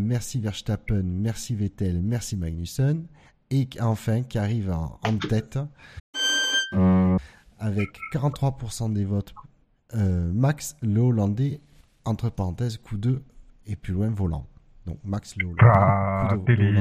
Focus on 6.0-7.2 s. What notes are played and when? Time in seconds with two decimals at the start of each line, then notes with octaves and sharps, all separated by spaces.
6.16 G6
6.74 F#2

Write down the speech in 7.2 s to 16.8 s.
avec 43% des votes. euh, Max, le Hollandais, entre parenthèses, coup 2 et plus loin, volant. Donc Max, de- de volant.